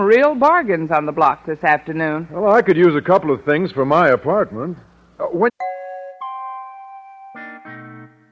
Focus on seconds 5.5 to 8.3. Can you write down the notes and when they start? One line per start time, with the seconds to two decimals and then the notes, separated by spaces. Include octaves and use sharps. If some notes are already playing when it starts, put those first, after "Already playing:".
5.60 C#5 F#5
6.21 G5 C6
7.35 A#3 D4 D#4
7.65 B2 A3 D#4